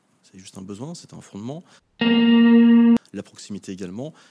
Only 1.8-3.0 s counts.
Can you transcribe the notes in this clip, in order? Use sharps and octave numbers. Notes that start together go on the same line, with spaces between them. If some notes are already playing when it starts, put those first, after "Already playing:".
A#3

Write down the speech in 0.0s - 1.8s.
c'est juste un besoin, c'est un fondement.